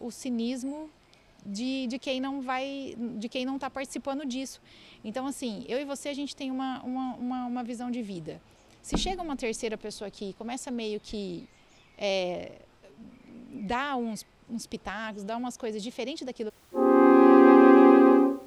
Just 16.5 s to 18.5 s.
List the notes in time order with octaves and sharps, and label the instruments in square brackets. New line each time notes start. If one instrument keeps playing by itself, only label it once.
[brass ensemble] B3 C#4 F4 G4 G#4 C5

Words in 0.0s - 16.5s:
o cinismo de, de quem não vai, de quem não está participando disso. Então, assim, eu e você a gente tem uma, uma, uma, uma visão de vida. Se chega uma terceira pessoa aqui e começa meio que é, dar uns, uns pitacos, dar umas coisas diferentes daquilo